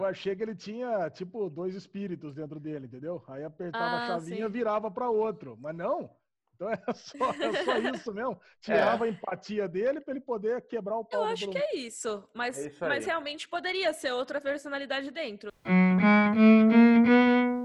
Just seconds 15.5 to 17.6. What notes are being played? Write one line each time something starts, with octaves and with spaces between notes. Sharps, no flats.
F#3
G#3
A3
A#3
B3